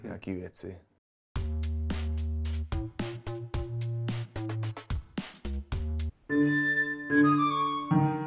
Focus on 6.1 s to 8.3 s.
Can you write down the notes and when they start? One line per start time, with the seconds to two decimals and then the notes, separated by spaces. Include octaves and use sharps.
6.29 D3 A6
7.10 D3 G#6
7.23 D#6
7.38 D6
7.50 C#6
7.91 D#3